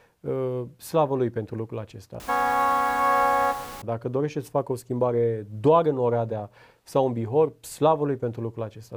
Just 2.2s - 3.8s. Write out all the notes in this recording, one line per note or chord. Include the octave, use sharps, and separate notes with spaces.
B3 C#4 C#5